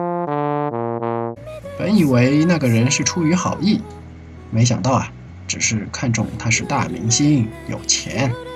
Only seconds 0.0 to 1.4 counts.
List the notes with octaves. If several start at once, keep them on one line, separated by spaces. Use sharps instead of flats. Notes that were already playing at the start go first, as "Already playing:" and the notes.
Already playing: F3
D3
A#2
A#2